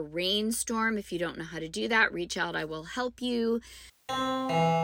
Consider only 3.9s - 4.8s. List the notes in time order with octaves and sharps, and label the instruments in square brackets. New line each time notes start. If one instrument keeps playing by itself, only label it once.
[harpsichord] C4
E3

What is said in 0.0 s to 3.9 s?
rainstorm. If you don't know how to do that, reach out. I will help you.